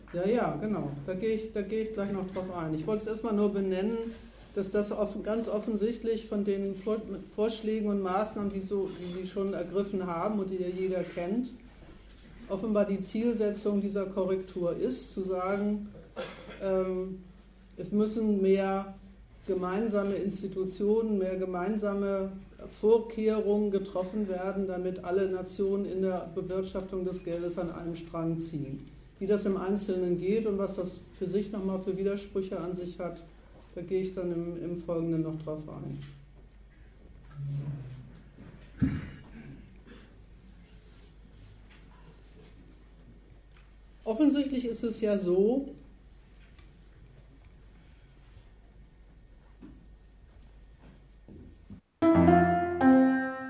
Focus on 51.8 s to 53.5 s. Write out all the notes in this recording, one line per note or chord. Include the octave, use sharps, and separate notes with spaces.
E4
F2
F4
C4